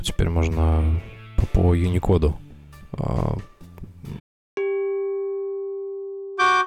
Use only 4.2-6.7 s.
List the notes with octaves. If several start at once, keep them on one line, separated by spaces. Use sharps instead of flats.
G4
F#4 D6 G6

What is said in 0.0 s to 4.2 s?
теперь можно по, Unicode а,